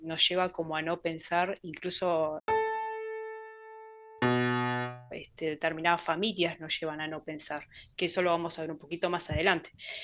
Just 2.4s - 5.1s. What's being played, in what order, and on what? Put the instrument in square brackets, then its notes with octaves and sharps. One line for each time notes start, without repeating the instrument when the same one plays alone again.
[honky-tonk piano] A4
B2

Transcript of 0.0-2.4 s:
nos lleva como a no pensar, incluso